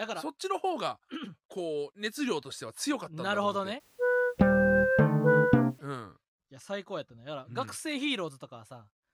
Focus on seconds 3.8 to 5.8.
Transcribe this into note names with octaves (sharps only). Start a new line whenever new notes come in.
B4
D#1 G3 C5
D3 D#3 A3
B4
C3 A#3 D4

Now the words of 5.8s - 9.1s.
と思ってや最高やったね。やから、うん。学生ヒーローズとかはさ